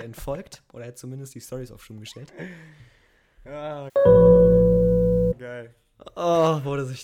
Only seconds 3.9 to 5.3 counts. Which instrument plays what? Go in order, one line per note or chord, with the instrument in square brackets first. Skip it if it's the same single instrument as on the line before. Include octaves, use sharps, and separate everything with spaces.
[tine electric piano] C#5
A1 A2 F3 B4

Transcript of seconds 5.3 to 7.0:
geil. Oh, wurde sich